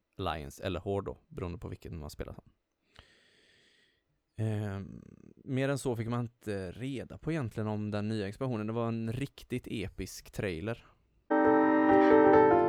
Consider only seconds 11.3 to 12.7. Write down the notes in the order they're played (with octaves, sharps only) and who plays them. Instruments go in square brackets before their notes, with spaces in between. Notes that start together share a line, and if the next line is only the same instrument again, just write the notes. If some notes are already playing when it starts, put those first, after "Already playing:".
Already playing: [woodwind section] G3 C4 D#4 [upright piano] A4
[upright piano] A4
G4
A4
G4
A4
F4